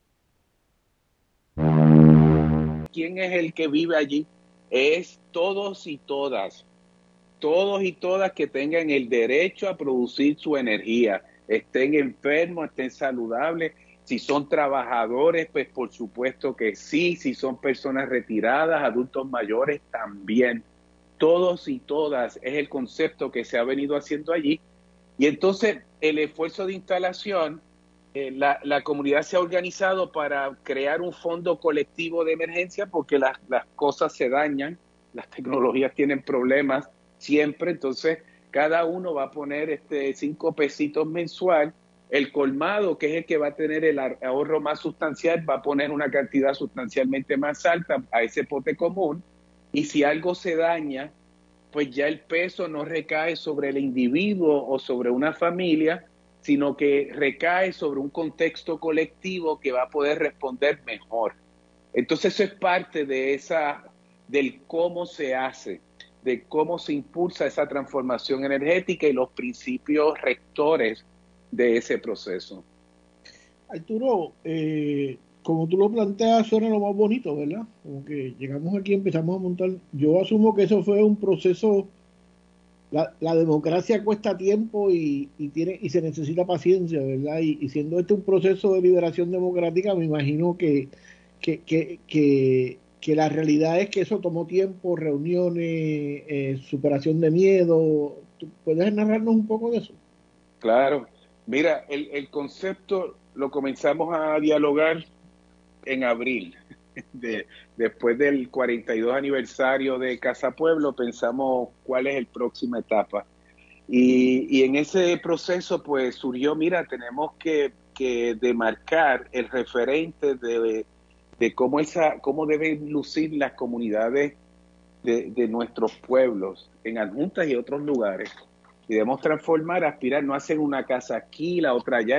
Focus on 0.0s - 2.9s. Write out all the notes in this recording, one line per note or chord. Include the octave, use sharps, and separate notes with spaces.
D#2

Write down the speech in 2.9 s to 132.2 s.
quién es el que vive allí, es todos y todas, todos y todas que tengan el derecho a producir su energía, estén enfermos, estén saludables si son trabajadores, pues por supuesto que sí. Si son personas retiradas, adultos mayores, también. Todos y todas es el concepto que se ha venido haciendo allí. Y entonces el esfuerzo de instalación, eh, la, la, comunidad se ha organizado para crear un fondo colectivo de emergencia porque las, las cosas se dañan, las tecnologías tienen problemas siempre. Entonces cada uno va a poner este cinco pesitos mensual El colmado, que es el que va a tener el ahorro más sustancial, va a poner una cantidad sustancialmente más alta a ese pote común y si algo se daña, pues ya el peso no recae sobre el individuo o sobre una familia, sino que recae sobre un contexto colectivo que va a poder responder mejor. Entonces eso es parte de esa del cómo se hace, de cómo se impulsa esa transformación energética y los principios rectores de ese proceso. Arturo, eh, como tú lo planteas, suena lo más bonito, ¿verdad? Como que llegamos aquí, empezamos a montar. Yo asumo que eso fue un proceso. La, democracia cuesta tiempo y, tiene y se necesita paciencia, ¿verdad? Y, siendo este un proceso de liberación democrática, me imagino que, que, que, que, la realidad es que eso tomó tiempo, reuniones, eh, superación de miedo. ¿Puedes narrarnos un poco de eso? Claro. Mira, el, el concepto lo comenzamos a dialogar en abril. De, después del 42 aniversario de Casa Pueblo, pensamos cuál es el próxima etapa. Y, en ese proceso, pues surgió, mira, tenemos que, que demarcar el referente de, de cómo, esa, cómo deben lucir las comunidades de, de nuestros pueblos en adjuntas y otros lugares y debemos transformar, aspirar, no hacer una casa aquí, la otra allá.